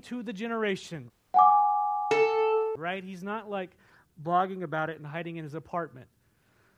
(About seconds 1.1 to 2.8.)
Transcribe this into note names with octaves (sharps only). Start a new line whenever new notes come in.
F#5 G#5 D6
A4